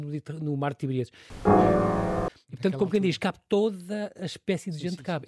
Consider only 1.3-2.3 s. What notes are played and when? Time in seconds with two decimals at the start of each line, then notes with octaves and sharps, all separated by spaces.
1.45 A1 G#2 F#3 G#4
1.61 D5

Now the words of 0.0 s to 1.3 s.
no, no mar de Tiberíades.